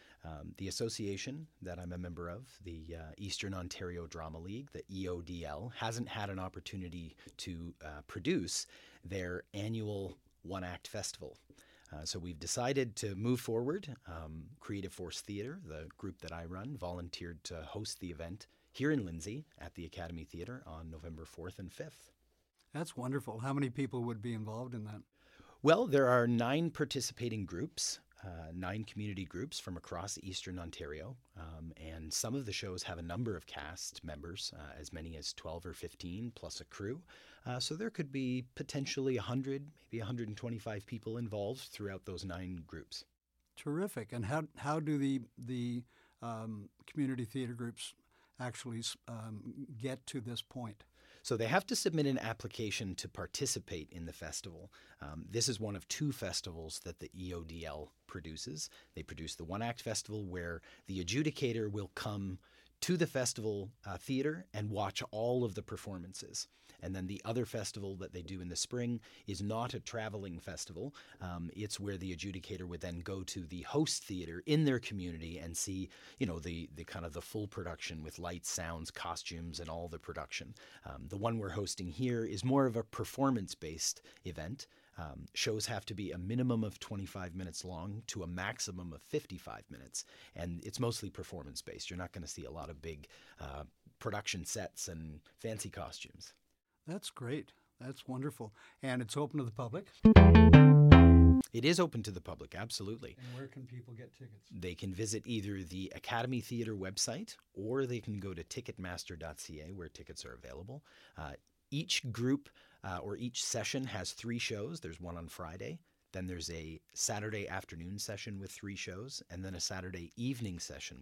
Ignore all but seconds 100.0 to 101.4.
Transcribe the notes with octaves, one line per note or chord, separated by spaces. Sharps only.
A3
E2 G3
A3
D3 C4
E2 C4